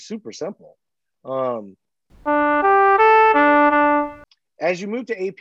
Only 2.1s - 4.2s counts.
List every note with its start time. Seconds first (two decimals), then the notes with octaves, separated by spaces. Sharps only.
2.27 D4
2.63 G4
2.99 A4
3.34 D4
3.71 D4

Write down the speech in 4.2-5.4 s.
as you move to AP